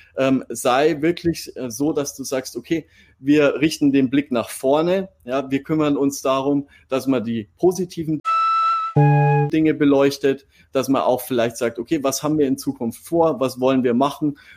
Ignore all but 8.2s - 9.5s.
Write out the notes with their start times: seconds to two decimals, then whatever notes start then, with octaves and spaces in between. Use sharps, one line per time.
8.26 E6
8.96 D3 G#5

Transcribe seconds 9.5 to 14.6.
Dinge beleuchtet, dass man auch vielleicht sagt, okay, was haben wir in Zukunft vor, was wollen wir machen